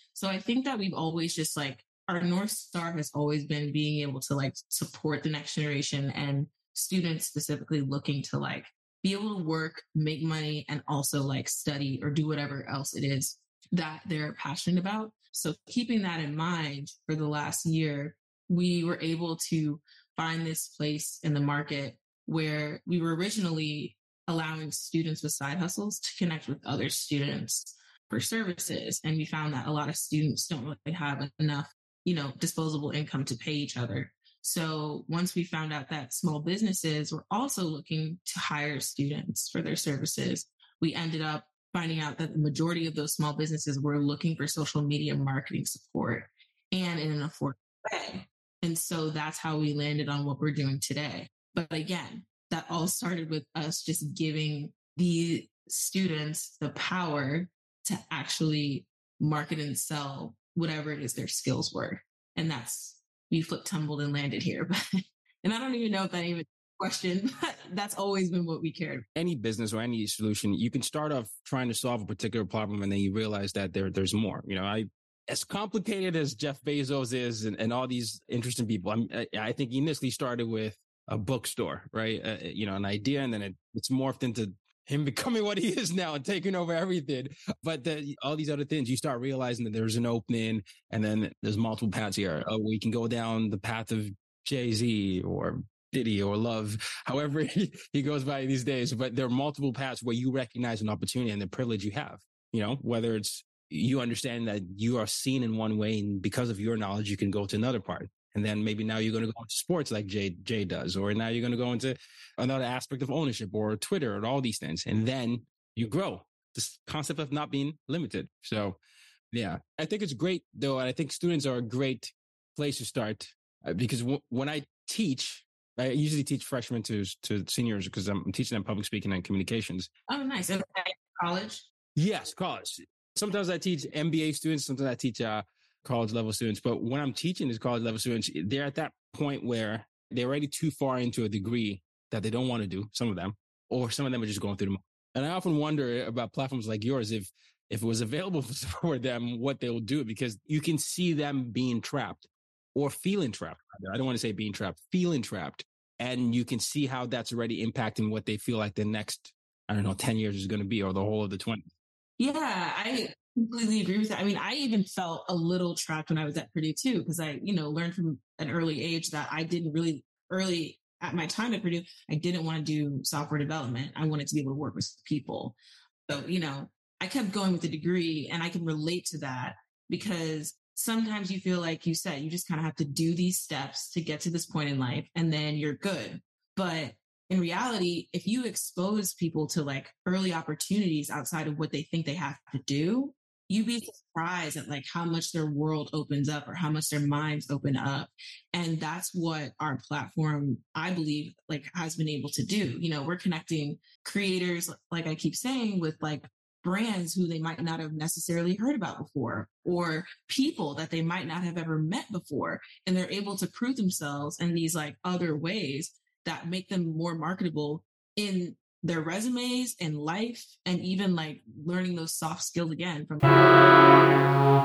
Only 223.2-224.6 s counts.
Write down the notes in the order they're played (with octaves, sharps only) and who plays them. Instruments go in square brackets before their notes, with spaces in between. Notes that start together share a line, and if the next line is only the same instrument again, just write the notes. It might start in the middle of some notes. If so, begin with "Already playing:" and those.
[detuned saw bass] C#3 [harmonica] F3 E4 F#4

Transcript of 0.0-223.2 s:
So I think that we've always just like our North Star has always been being able to like support the next generation and students specifically looking to like be able to work, make money, and also like study or do whatever else it is that they're passionate about. So keeping that in mind for the last year, we were able to find this place in the market where we were originally allowing students with side hustles to connect with other students for services. And we found that a lot of students don't really have enough you know, disposable income to pay each other. So once we found out that small businesses were also looking to hire students for their services, we ended up finding out that the majority of those small businesses were looking for social media marketing support and in an affordable way. And so that's how we landed on what we're doing today. But again, that all started with us just giving the students the power to actually market and sell whatever it is their skills were. And that's, we flipped, tumbled and landed here. But and I don't even know if that even question. that's always been what we cared. Any business or any solution, you can start off trying to solve a particular problem and then you realize that there, there's more. You know, I, as complicated as Jeff Bezos is and, and all these interesting people, I'm, I, I think he initially started with a bookstore, right? Uh, you know, an idea and then it, it's morphed into him becoming what he is now and taking over everything. But the, all these other things, you start realizing that there's an opening and then there's multiple paths here. Oh, we can go down the path of Jay Z or Diddy or Love, however he, goes by these days. But there are multiple paths where you recognize an opportunity and the privilege you have, you know, whether it's you understand that you are seen in one way and because of your knowledge, you can go to another part. And then maybe now you're going to go into sports like Jay, Jay does, or now you're going to go into another aspect of ownership or Twitter and all these things. And then you grow this concept of not being limited. So yeah, I think it's great though. And I think students are a great place to start uh, because w- when I teach, I usually teach freshmen to, to seniors because I'm teaching them public speaking and communications. Oh, nice. And college? Yes, college. Sometimes I teach MBA students. Sometimes I teach uh, college level students. But when I'm teaching these college level students, they're at that point where they're already too far into a degree that they don't want to do, some of them, or some of them are just going through them. And I often wonder about platforms like yours, if, if it was available for them, what they will do, because you can see them being trapped or feeling trapped. I don't want to say being trapped, feeling trapped. And you can see how that's already impacting what they feel like the next, I don't know, 10 years is going to be or the whole of the 20s. Yeah, I completely agree with that. I mean, I even felt a little trapped when I was at Purdue too, because I, you know, learned from an early age that I didn't really early at my time at Purdue, I didn't want to do software development. I wanted to be able to work with people. So, you know, I kept going with the degree and I can relate to that because sometimes you feel like you said, you just kind of have to do these steps to get to this point in life and then you're good. But in reality, if you expose people to like early opportunities outside of what they think they have to do, you'd be surprised at like how much their world opens up or how much their minds open up. And that's what our platform, I believe, like has been able to do. You know, we're connecting creators, like I keep saying, with like brands who they might not have necessarily heard about before or people that they might not have ever met before. And they're able to prove themselves in these like other ways that make them more marketable in their resumes and life and even like learning those soft skills again from